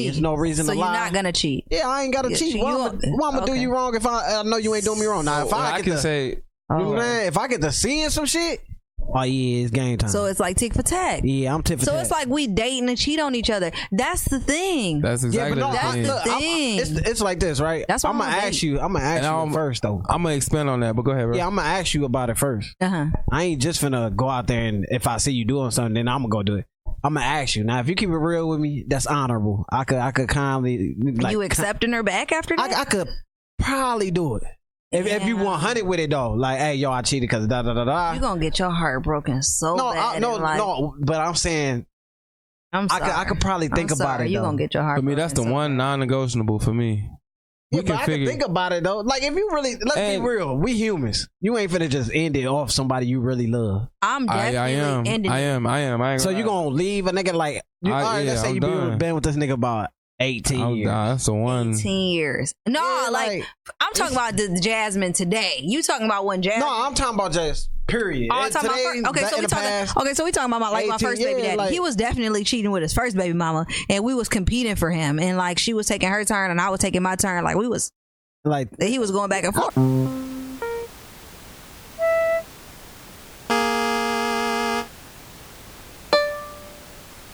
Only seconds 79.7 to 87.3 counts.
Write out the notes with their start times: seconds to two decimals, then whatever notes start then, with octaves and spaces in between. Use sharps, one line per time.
79.77 C3
80.06 C4
80.62 A#4
81.99 E5
83.50 A#3 G#4
86.13 D5